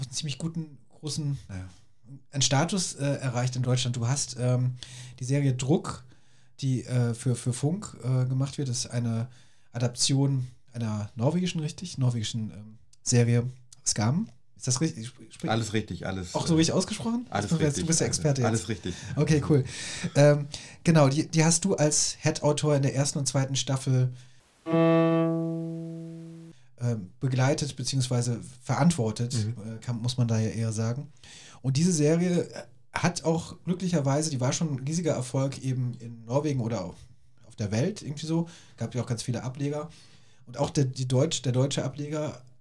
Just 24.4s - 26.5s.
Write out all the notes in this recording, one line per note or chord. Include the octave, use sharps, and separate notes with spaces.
E3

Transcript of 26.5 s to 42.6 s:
ähm, begleitet bzw. verantwortet, mhm. äh, kann, muss man da ja eher sagen. Und diese Serie hat auch glücklicherweise, die war schon ein riesiger Erfolg eben in Norwegen oder auf der Welt irgendwie so. Gab ja auch ganz viele Ableger. Und auch der, die Deutsch, der deutsche Ableger